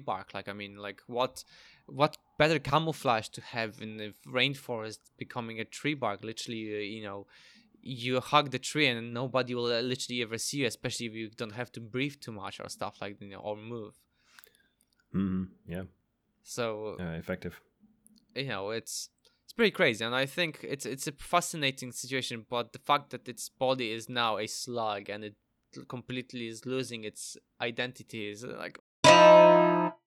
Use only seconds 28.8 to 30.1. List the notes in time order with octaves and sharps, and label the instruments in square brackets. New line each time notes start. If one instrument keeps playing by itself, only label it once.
[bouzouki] F3 D#4 E4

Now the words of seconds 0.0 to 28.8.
bark. Like I mean, like what what better camouflage to have in the rainforest becoming a tree bark? Literally, uh, you know, you hug the tree and nobody will uh, literally ever see you, especially if you don't have to breathe too much or stuff like you know or move. hmm Yeah, So uh, effective. You know it's it's pretty crazy and i think it's it's a fascinating situation but the fact that its body is now a slug and it completely is losing its identity is uh, like